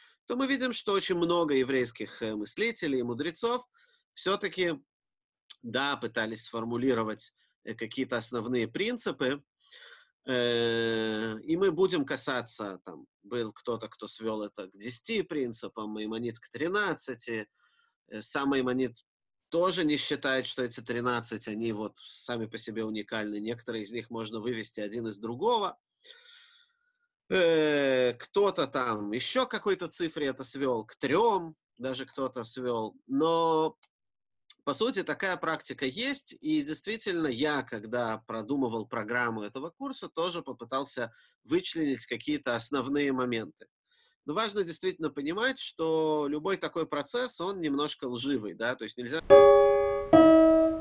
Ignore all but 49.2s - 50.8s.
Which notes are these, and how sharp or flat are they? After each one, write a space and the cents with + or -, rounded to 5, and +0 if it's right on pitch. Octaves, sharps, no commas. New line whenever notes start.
G#4 -40 C#5 +20
E4 -45 D5 +25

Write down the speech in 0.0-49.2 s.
то мы видим, что очень много еврейских э, мыслителей и мудрецов все-таки, да, пытались сформулировать э, какие-то основные принципы, э, и мы будем касаться, там, был кто-то, кто свел это к 10 принципам, Маймонит к 13, сам Маймонит тоже не считает, что эти 13, они вот сами по себе уникальны. Некоторые из них можно вывести один из другого. Э, кто-то там еще какой-то цифре это свел, к трем даже кто-то свел. Но, по сути, такая практика есть. И действительно, я, когда продумывал программу этого курса, тоже попытался вычленить какие-то основные моменты. Но важно действительно понимать, что любой такой процесс, он немножко лживый, да, то есть нельзя